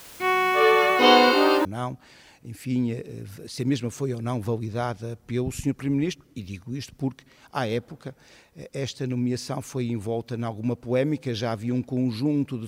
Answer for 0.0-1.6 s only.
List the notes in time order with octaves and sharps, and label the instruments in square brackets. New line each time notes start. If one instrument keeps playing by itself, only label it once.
[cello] F#4
[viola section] A4 D5
[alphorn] B3 [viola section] D#4 G#4 F#5 [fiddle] C5 F6
[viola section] D4 D#4 [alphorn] G4